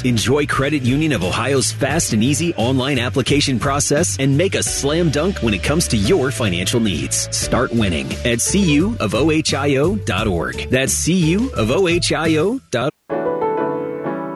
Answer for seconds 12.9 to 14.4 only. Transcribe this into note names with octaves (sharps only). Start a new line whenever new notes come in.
E3 A3 D4 F#4 C#5
B4
A4
F#2 D3 A3 E4 B4
E3 G3 C#4